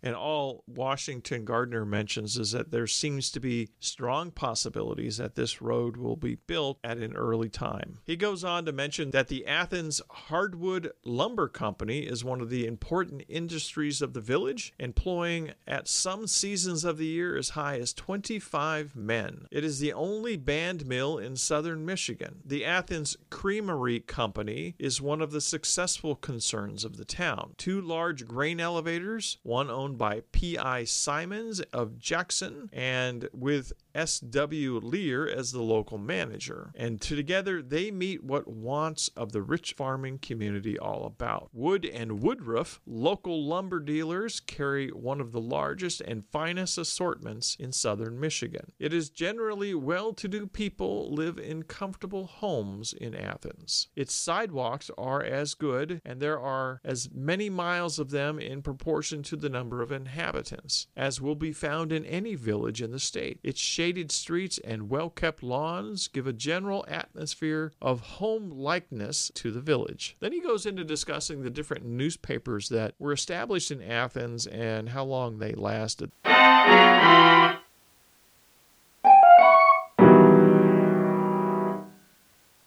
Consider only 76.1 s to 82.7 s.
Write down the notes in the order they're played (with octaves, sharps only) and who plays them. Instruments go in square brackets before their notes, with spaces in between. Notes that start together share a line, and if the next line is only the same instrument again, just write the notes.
[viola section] C4 D#5 F#5 A5
F#3 B3 F4 G#4 F5 A#5
E3 F4 F#4 G5 B5 C6
[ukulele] G5 G#5
[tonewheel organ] F5
[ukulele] E5 F#5 B5 [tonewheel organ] C#6
[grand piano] B2 D#3 E3 F#3 G3